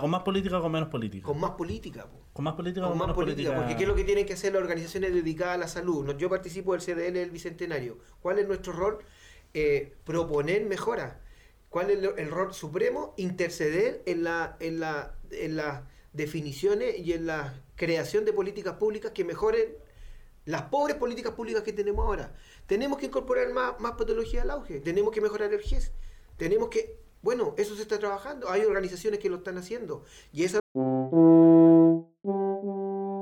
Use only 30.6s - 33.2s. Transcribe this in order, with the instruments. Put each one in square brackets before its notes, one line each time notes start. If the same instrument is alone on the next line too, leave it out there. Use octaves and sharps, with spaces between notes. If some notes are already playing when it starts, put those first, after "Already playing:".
[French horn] C3
E3
G3
G3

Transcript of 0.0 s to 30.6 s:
¿Con más política o con menos política? con más política. po. ¿Con más política o con con más menos política, política? porque ¿qué es lo que tienen que hacer las organizaciones dedicadas a la salud? Yo participo del CDL del Bicentenario. ¿Cuál es nuestro rol? Eh, proponer mejoras. ¿Cuál es el, el rol supremo? Interceder en la, en la, en las definiciones y en la creación de políticas públicas que mejoren las pobres políticas públicas que tenemos ahora. Tenemos que incorporar más, más patología al auge, tenemos que mejorar el GES, tenemos que, bueno, eso se está trabajando, hay organizaciones que lo están haciendo y esas